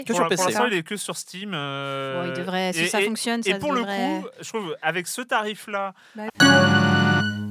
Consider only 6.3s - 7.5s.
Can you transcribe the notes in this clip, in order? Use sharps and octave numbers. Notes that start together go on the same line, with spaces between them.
G#2 D3 F3 F#3 C#4 C#5 F#6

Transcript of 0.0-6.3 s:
Que pour, sur pour PC. l'instant, il est que sur Steam. euh, Bon, il devrait, si et- ça et- fonctionne, ça Et pour devrait... le coup, je trouve, avec ce tarif-là, Bah oui.